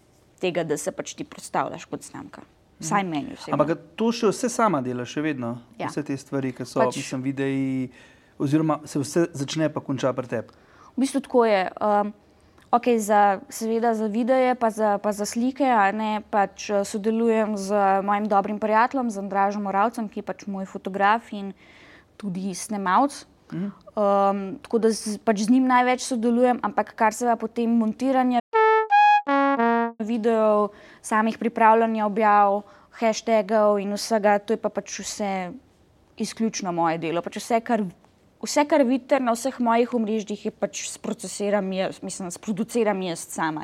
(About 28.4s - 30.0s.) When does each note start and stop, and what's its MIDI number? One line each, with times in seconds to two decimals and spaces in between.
28.54 28.83 69
28.91 29.17 80
29.28 29.54 61
29.57 29.87 58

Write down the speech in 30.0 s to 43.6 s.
videov, samih pripravljanja objav, hashtagov in vsega, to je pa pač vse izključno moje delo. Pač vse, kar vse, kar vidite na vseh mojih omrežjih, je pač sprocesiram, jaz, mislim, sproduciram jaz sama,